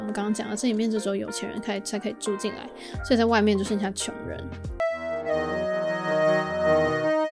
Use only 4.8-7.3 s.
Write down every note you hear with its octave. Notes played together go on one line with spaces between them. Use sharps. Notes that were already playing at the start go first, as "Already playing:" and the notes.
Already playing: E5
E2
D#3
E5
E2 D#5
F#3
E2
F#3
D#3
F#3
E2
D#3
B2
D#4